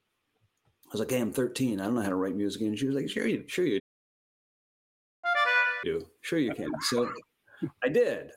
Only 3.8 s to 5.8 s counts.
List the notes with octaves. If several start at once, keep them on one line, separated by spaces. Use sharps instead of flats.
F5
D5
B4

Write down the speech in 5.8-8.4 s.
do. Sure you can." So I did.